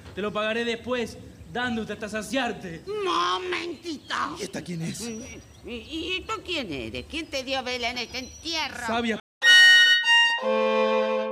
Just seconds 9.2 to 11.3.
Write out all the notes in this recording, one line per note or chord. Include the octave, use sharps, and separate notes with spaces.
F#6 A#6
A#5
A3 C5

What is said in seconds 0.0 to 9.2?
Te lo pagaré después, dándote hasta saciarte. ¡Momentito! ¿Y esta quién es? ¿Y, y tú quién eres? ¿Quién te dio vela en este entierro? Sabias